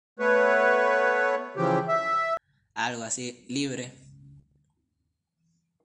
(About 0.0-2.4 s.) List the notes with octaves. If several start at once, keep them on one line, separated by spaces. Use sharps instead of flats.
A3 B3 B4 C#5
C#3 E3 F3 G4
E5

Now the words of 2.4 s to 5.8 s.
algo así libre.